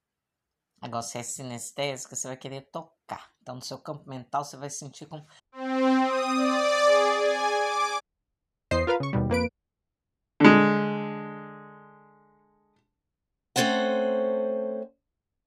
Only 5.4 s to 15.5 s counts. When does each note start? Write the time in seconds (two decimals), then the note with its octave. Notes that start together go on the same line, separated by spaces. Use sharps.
5.52 C4
6.03 D#6
6.34 D5
6.84 G#4
7.17 G#5
7.51 D6
8.71 E2 C5 D#5 C7
8.87 F4 A#4 B4 F5
9.00 C#3 C#6
9.13 D#2 B2 G3
9.30 F2 A#3 B4 D7
10.40 D3 G#3
13.56 A3 C4 C#4 A4 C5 F#5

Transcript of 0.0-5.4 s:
Agora, se é sinestésica, você vai querer tocar. Então, no seu campo mental, você vai sentir como